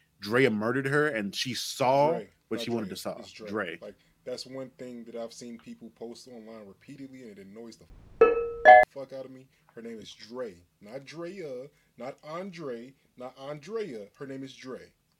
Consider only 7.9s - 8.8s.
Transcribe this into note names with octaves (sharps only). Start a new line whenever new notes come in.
A#4
D#5 F#5